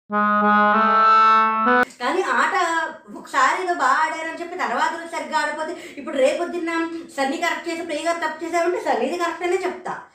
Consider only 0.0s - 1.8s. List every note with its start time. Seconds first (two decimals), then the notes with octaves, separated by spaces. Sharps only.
0.12 G#3
0.42 G#3
0.73 A3
1.66 B3